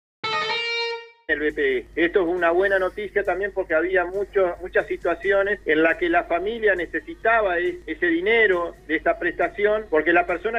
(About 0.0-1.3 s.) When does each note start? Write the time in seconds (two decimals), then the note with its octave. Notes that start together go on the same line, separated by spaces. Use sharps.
0.24 A4
0.33 D#5
0.41 A4
0.50 A#4